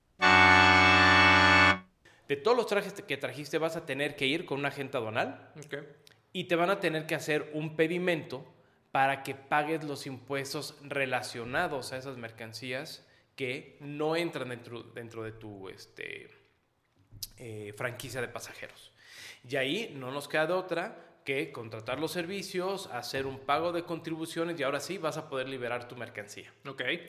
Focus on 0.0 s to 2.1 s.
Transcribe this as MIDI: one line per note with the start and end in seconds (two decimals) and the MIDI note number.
0.21 1.70 42
0.21 1.70 62
0.21 1.70 66
0.21 1.70 81
0.21 1.70 85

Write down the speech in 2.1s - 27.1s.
de todos los trajes que trajiste vas a tener que ir con un agente aduanal okay. y te van a tener que hacer un pedimento para que pagues los impuestos relacionados a esas mercancías que no entran dentro, dentro de tu este, eh, franquicia de pasajeros. Y ahí no nos queda otra que contratar los servicios, hacer un pago de contribuciones y ahora sí vas a poder liberar tu mercancía. Ok.